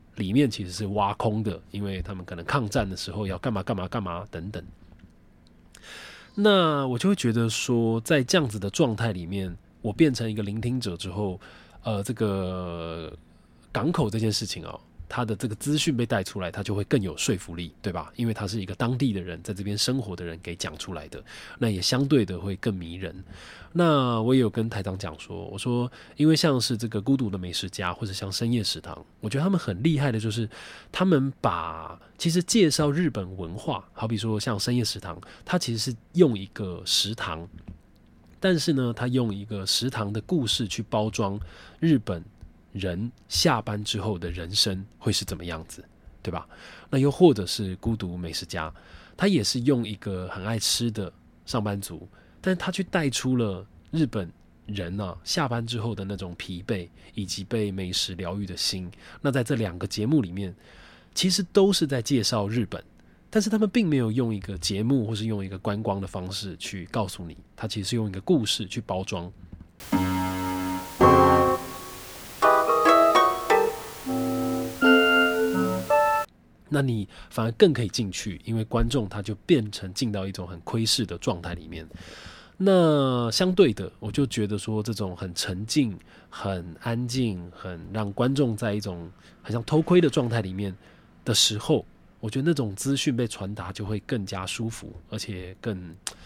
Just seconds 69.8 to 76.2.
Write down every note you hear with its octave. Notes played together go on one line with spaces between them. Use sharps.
F#2
F2 C#3 C4 F#4 C#6
E3 G4 G#4 B4 D#5 C#6
G#4 A#4 B4 D#5 C#6
E4 C#5 E5
F4 F#4 C#5 C#6
G3 A4 A#4 A5 A#5
F#2 A2 C4
C4 A4 D#5 F5 F6 F#6
A2 F#3
D5 A5 E6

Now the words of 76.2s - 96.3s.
那你反而更可以进去，因为观众他就变成进到一种很窥视的状态里面。那相对的，我就觉得说这种很沉静、很安静、很让观众在一种很像偷窥的状态里面的时候，我觉得那种资讯被传达就会更加舒服，而且更，